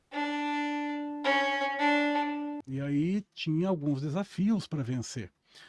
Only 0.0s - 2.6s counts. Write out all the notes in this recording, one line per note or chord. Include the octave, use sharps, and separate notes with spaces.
D4
C#4
D4